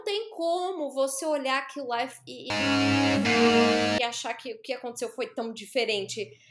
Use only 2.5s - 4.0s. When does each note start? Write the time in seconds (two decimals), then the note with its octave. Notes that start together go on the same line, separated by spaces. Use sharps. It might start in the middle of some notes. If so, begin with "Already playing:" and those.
Already playing: G#2
2.60 C#4
3.25 G#2 A#3